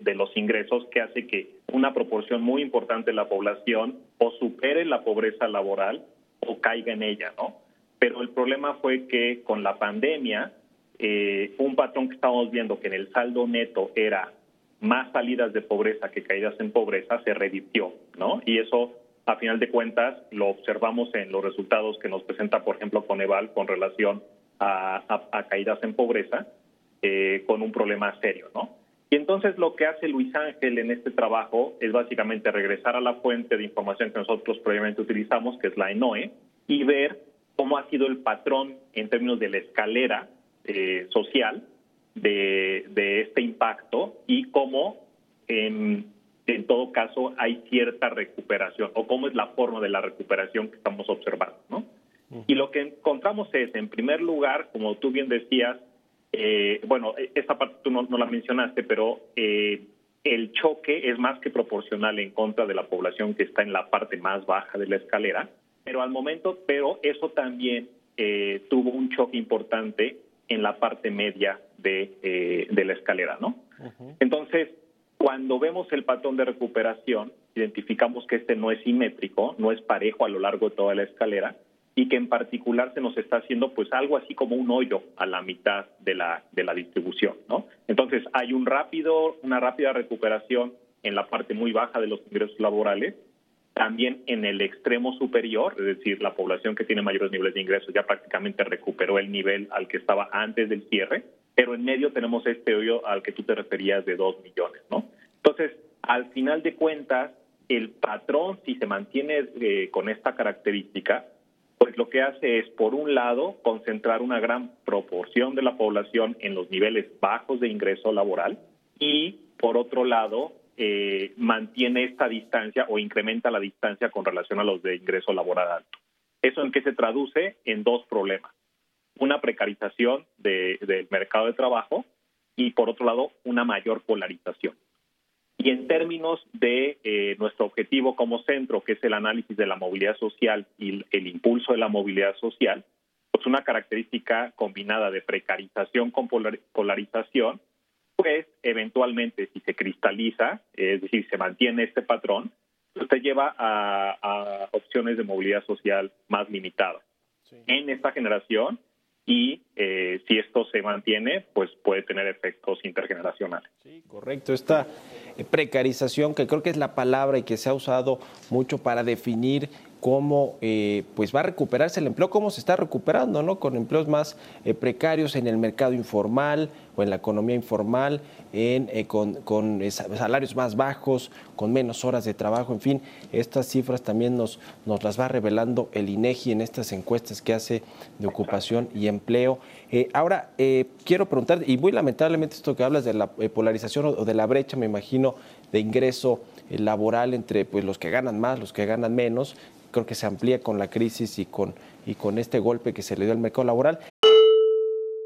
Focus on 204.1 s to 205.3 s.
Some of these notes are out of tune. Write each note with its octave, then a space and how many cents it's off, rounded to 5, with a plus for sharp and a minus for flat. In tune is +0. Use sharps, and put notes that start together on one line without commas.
A4 +0